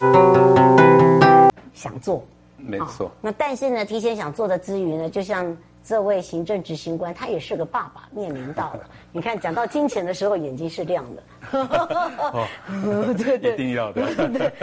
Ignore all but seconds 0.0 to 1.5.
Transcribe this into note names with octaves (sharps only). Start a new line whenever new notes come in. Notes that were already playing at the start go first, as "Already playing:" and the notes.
Already playing: C3 B4
F#3
C3
C3
E3 B4
E3
E3 G4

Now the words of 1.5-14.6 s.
想做，没错、哦。那但是呢，提前想做的之余呢，就像这位行政执行官，他也是个爸爸，面临到了。你看，讲到金钱的时候，眼睛是亮的。哦，对对，一定要的。